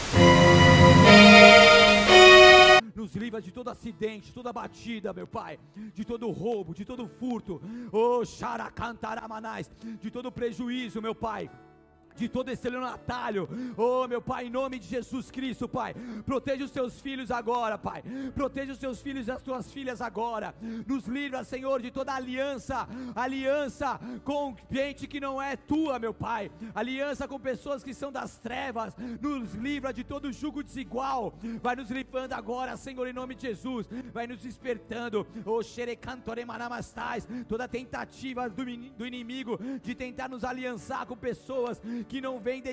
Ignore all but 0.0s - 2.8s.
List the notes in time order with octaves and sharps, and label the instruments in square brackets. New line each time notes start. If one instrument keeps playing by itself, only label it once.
[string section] G1 F2 B5
G#3 A#4 D#5 F5
F#4 D#5 F#5